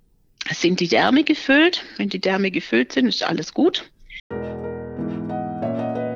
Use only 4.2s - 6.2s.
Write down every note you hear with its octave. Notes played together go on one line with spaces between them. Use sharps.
E2 B2 G#3 B3 A#4
A#4
G#2 E3 B3
D#5 F#5
A#2 A#3 C#4 C#5 E5
D#5 F#5
B4 D#5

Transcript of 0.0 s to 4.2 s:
sind die Därme gefüllt. Wenn die Därme gefüllt sind, ist alles gut.